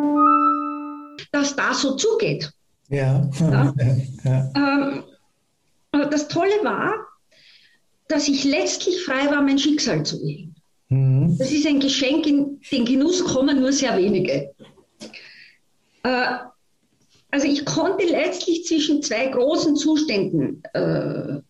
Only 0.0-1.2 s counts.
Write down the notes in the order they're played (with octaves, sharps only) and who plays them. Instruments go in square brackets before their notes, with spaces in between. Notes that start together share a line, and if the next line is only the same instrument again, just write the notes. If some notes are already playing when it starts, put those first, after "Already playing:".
Already playing: [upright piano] D4
[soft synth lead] D#6
E6